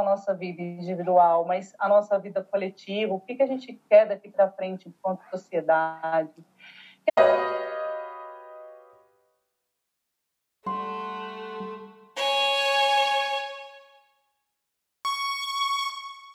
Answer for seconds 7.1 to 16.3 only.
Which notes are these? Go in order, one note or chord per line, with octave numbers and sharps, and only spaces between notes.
F#4 G4 B4 C#5 D#5 F5
G3 A3 F#5 C6
C#5 G#5
C#6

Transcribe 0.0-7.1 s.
a nossa vida individual, mas a nossa vida coletiva, o que, que a gente quer daqui para frente enquanto sociedade que